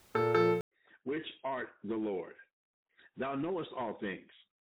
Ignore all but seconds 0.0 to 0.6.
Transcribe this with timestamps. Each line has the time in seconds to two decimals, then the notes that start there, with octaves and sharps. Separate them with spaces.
0.15 A#2 A4
0.34 F3 A4